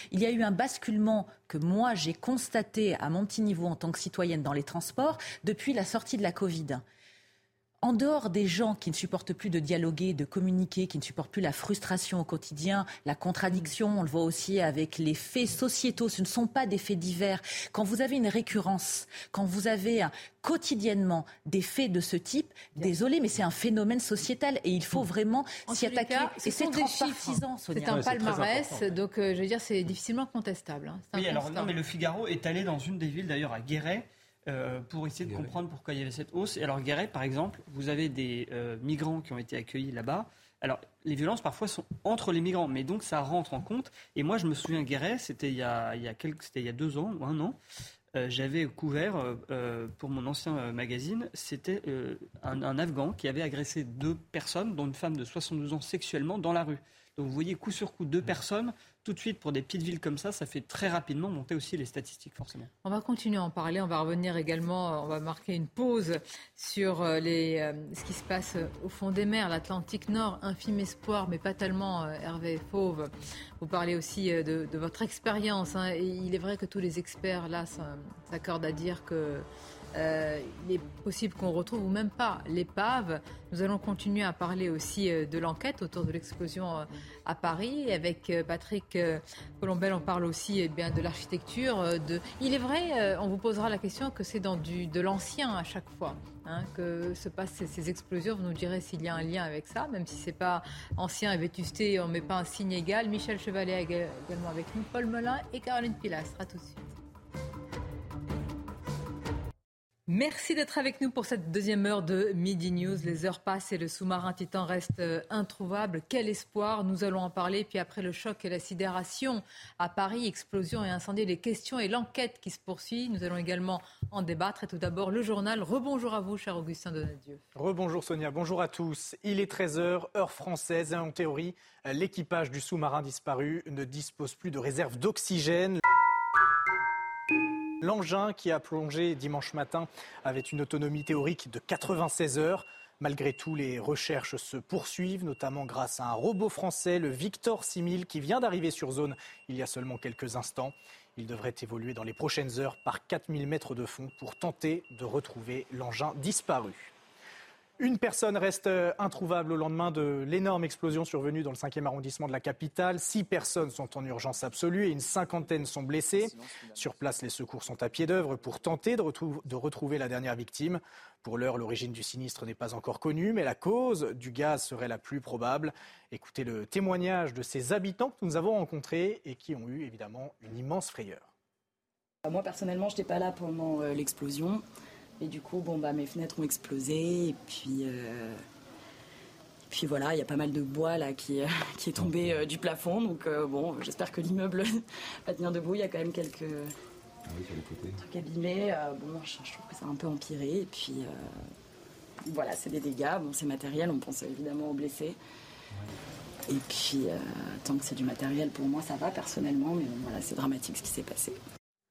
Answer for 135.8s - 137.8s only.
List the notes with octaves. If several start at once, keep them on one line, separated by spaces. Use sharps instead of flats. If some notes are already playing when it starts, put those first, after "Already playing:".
A#5 B5 F6 B6
D6 E6 F#6 G#6
A#5 G6 C7
D#4 D#7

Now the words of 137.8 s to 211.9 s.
L'engin qui a plongé dimanche matin avait une autonomie théorique de 80 96 heures. Malgré tout, les recherches se poursuivent, notamment grâce à un robot français, le Victor 6000, qui vient d'arriver sur zone il y a seulement quelques instants. Il devrait évoluer dans les prochaines heures par 4000 mètres de fond pour tenter de retrouver l'engin disparu. Une personne reste euh, introuvable au lendemain de l'énorme explosion survenue dans le 5e arrondissement de la capitale. Six personnes sont en urgence absolue et une cinquantaine sont blessées. Sur place, les secours sont à pied d'œuvre pour tenter de, retrouver la dernière victime. Pour l'heure, l'origine du sinistre n'est pas encore connue, mais la cause du gaz serait la plus probable. Écoutez le témoignage de ces habitants que nous avons rencontrés et qui ont eu évidemment une immense frayeur. Moi, personnellement, je n'étais pas là pendant euh, l'explosion. Et du coup, bon, bah, mes fenêtres ont explosé. Et puis, euh, puis voilà, il y a pas mal de bois là qui, qui est tombé euh, du plafond. Donc euh, bon, j'espère que l'immeuble va tenir debout. Il y a quand même quelques ah trucs abîmés. bon, je, trouve que ça a un peu empiré. Et puis voilà, c'est des dégâts. Bon, c'est matériel. On pense évidemment aux blessés. Et puis, tant que c'est du matériel, pour moi, ça va personnellement. Mais bon, voilà, c'est dramatique ce qui s'est passé.